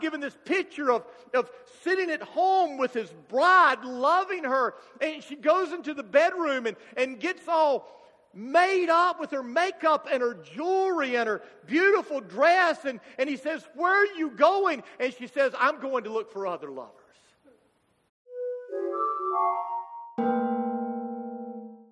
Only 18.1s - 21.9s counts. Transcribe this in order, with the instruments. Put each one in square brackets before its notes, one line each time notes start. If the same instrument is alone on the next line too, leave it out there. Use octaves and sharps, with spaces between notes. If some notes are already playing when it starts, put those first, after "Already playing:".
[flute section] B4
F4 G4 G#4 C#5
A4 D6 E6
F#4 D6
F5 G5 A5 C#6
A#5
[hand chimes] A3 A#3 A#4 B4 G5